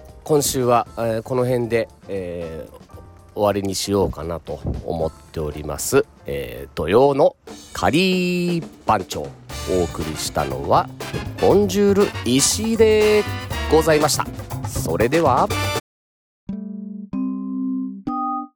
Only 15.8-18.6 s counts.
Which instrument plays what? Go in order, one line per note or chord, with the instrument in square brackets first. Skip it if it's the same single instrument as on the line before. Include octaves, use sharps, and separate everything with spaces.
[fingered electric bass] G3 A3
[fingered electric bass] G3 [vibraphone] C4
[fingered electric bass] B3 D4 [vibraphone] G5 D#6